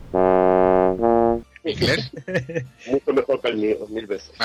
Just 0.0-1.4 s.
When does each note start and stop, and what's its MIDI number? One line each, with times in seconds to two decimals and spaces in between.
0.15 0.93 42
1.00 1.34 46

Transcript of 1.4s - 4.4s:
¿Inglés? Mucho mejor que el mío, mil veces. Me